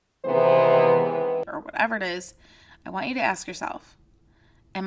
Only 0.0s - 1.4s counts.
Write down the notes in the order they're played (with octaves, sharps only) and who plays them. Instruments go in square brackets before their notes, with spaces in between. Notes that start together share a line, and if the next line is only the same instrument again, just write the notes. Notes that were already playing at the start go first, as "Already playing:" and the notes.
[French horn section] C3 D#3 E3 G#3 B3 C5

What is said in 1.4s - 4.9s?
or whatever it is, I want you to ask yourself Am